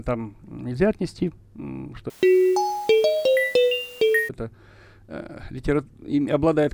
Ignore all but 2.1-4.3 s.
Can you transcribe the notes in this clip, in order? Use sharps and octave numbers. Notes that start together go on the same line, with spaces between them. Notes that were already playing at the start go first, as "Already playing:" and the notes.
F#4
G#5
A4
D#5
C5
B6
B4
F7
A4
A#6